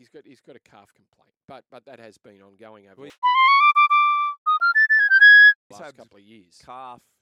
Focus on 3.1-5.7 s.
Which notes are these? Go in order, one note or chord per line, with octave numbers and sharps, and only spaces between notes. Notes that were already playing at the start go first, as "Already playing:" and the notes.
B5
C6
C#6
D6
D6
D6
D#6
F6
A6
A6
G#6
G6
G#6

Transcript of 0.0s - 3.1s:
He's got he's got a calf complaint, but but that has been ongoing over Well,